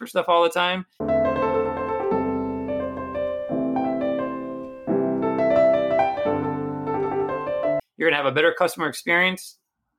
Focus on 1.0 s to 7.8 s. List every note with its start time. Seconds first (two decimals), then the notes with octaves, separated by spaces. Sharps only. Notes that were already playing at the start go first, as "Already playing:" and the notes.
Already playing: E2 D3 A3 C4
1.08 E5
1.25 C5
1.36 C5
1.42 A4
1.54 A4
1.66 A4
1.77 C5
1.88 A4
2.00 G4
2.11 E2 C3 G3 C4 A4
2.68 D5
2.80 C5
2.97 C5
3.15 D5
3.49 C3 E3 A3 C4
3.76 G5
3.84 E5
4.01 D5
4.19 C5
4.87 C3 E3 G3
5.22 A4
5.38 E5
5.50 D5
5.56 E5
5.73 D5
5.91 E5
5.99 G5
6.17 D5
6.25 G2 D3 C4 A4
6.43 A4
6.87 A4
6.94 G4
7.03 A4
7.11 G4
7.20 A4
7.29 C5
7.47 D5
7.63 D3 E5